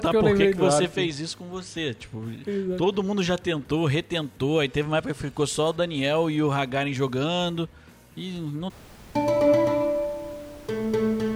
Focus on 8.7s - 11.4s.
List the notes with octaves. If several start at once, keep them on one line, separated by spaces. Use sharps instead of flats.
D4
E4
D4
E4
D4
A3
A3
A3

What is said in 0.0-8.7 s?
porque eu por que, que você fez isso com você. Tipo, Exato. todo mundo já tentou, retentou, aí teve uma época que ficou só o Daniel e o Hagaren jogando. E não